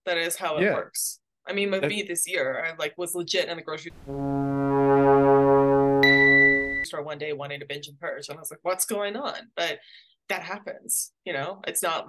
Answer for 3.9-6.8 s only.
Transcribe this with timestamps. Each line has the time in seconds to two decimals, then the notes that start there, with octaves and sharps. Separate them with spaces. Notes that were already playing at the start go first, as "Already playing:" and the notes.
4.08 C#3
6.03 B6